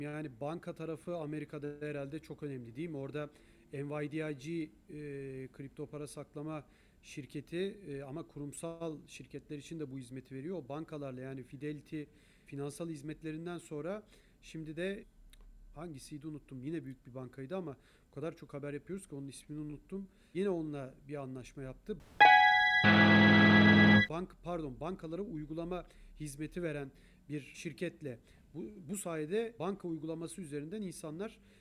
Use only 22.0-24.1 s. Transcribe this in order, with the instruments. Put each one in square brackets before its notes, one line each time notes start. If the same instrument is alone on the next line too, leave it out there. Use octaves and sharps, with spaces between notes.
[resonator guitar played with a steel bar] F#5 G#5 [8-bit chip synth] G#6 B6
[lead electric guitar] G#2 E3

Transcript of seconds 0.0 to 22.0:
Yani banka tarafı Amerika'da herhalde çok önemli değil mi? Orada NYDIG e, kripto para saklama şirketi e, ama kurumsal şirketler için de bu hizmeti veriyor. O bankalarla yani Fidelity finansal hizmetlerinden sonra şimdi de hangisiydi unuttum. Yine büyük bir bankaydı ama o kadar çok haber yapıyoruz ki onun ismini unuttum. Yine onunla bir anlaşma yaptı.